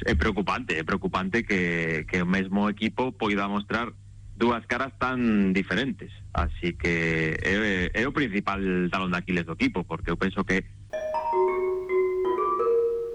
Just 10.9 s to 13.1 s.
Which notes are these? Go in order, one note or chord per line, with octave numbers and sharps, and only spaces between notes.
D#5
A#5
F#4
G4
F#4
F4
G#4
A#4